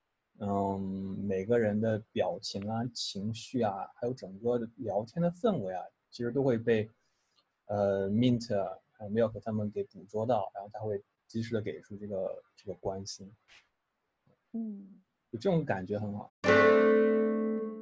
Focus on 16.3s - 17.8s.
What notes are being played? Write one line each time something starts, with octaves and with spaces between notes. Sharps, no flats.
A3 C4 D4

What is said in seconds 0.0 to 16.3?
嗯，每个人的表情啊、情绪啊，还有整个的聊天的氛围啊，其实都会被 呃 Mint 还有 Milk 他们给捕捉到，然后他会及时的给出这个这个关心。嗯，就这种感觉很好。